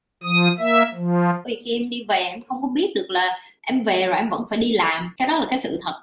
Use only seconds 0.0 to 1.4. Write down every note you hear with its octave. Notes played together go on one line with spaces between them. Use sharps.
F3 D#6
A#3 E5
F3